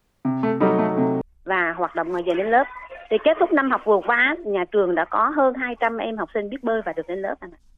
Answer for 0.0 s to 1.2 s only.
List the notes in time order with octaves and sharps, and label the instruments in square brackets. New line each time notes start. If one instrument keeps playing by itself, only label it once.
[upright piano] C3
[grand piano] A3
[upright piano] F#3 A3 D#4 [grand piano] G3
[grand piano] A3
[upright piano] C3 [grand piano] A3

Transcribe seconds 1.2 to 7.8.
và hoạt động ngoài giờ đến lớp thì kết thúc năm học vừa qua nhà trường đã có hơn 200 em học sinh biết bơi và được đến lớp anh ạ.